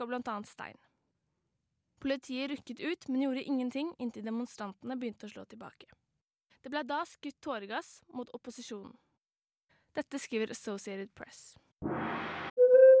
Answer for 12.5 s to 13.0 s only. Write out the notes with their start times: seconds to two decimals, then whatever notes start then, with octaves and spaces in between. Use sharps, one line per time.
12.57 B4
12.68 B4
12.74 C5